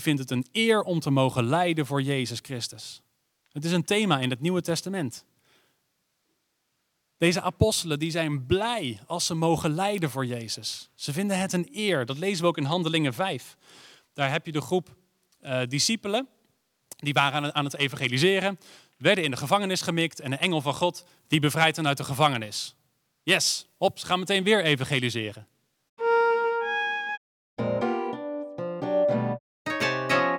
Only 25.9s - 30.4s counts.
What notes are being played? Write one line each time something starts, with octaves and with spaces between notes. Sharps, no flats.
A#4
G#5
F2 A#2 G#3 C4 A#4
A#3 B3 F4 G4 A#4 B4
D4
F3
F#3 D4 G4
B2 D#3 F#3 G3 A3 B3
D#4 C#5
C3 G4 C#5 F#5 G#5 A5
F3 B3 C#4 C#5 D#5 E5